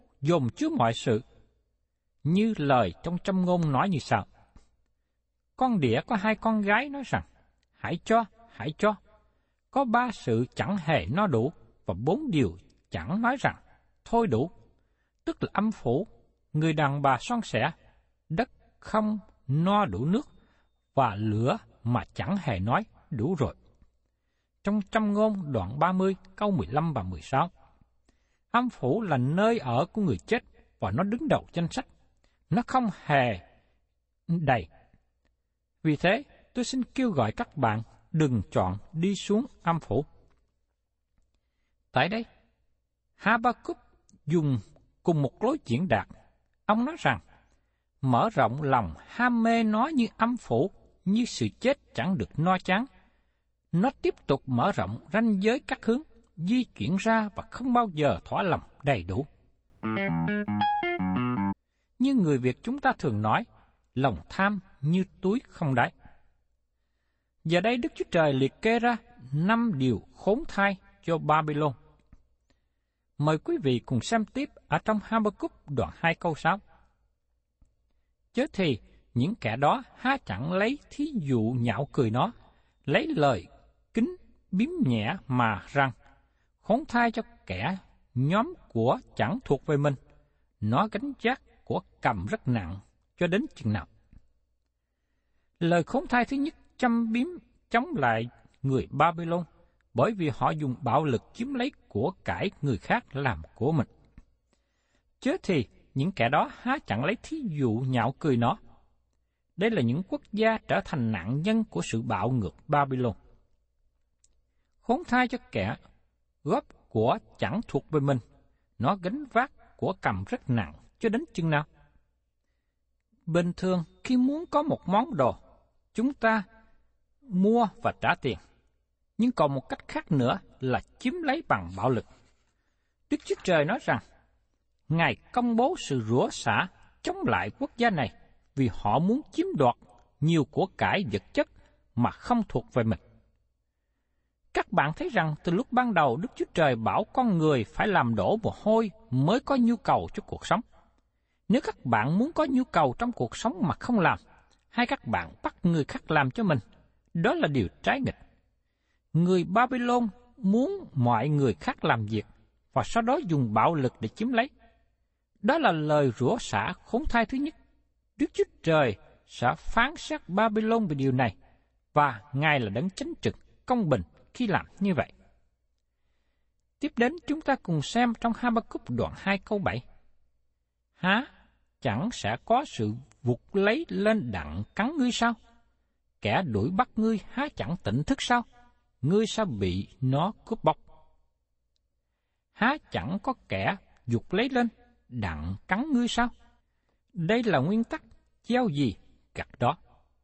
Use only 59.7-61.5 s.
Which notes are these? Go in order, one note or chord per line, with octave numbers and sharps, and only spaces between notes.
A2
G3
E2
G#3
G#2
G#5
F4
F#2
B2
G2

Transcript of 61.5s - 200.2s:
Như người Việt chúng ta thường nói, lòng tham như túi không đáy. Giờ đây Đức Chúa Trời liệt kê ra năm điều khốn thai cho Babylon. Mời quý vị cùng xem tiếp ở trong Habakkuk đoạn 2 câu 6. Chớ thì những kẻ đó há chẳng lấy thí dụ nhạo cười nó, lấy lời kính biếm nhẹ mà rằng, khốn thai cho kẻ nhóm của chẳng thuộc về mình, nó gánh giác của cầm rất nặng cho đến chừng nào. Lời khốn thai thứ nhất châm biếm chống lại người Babylon bởi vì họ dùng bạo lực chiếm lấy của cải người khác làm của mình. Chớ thì những kẻ đó há chẳng lấy thí dụ nhạo cười nó. Đây là những quốc gia trở thành nạn nhân của sự bạo ngược Babylon. Khốn thai cho kẻ góp của chẳng thuộc về mình, nó gánh vác của cầm rất nặng cho đến chừng nào. Bình thường khi muốn có một món đồ, chúng ta mua và trả tiền. Nhưng còn một cách khác nữa là chiếm lấy bằng bạo lực. Đức Chúa Trời nói rằng, Ngài công bố sự rủa xả chống lại quốc gia này vì họ muốn chiếm đoạt nhiều của cải vật chất mà không thuộc về mình. Các bạn thấy rằng từ lúc ban đầu Đức Chúa Trời bảo con người phải làm đổ mồ hôi mới có nhu cầu cho cuộc sống. Nếu các bạn muốn có nhu cầu trong cuộc sống mà không làm, hay các bạn bắt người khác làm cho mình, đó là điều trái nghịch. Người Babylon muốn mọi người khác làm việc và sau đó dùng bạo lực để chiếm lấy. Đó là lời rủa xả khốn thai thứ nhất. Đức Chúa Trời sẽ phán xét Babylon về điều này và Ngài là đấng chánh trực, công bình khi làm như vậy. Tiếp đến chúng ta cùng xem trong Habakkuk đoạn 2 câu 7. Há, chẳng sẽ có sự vụt lấy lên đặng cắn ngươi sao? Kẻ đuổi bắt ngươi há chẳng tỉnh thức sao? Ngươi sao bị nó cướp bóc? Há chẳng có kẻ dục lấy lên đặng cắn ngươi sao? Đây là nguyên tắc gieo gì gặt đó.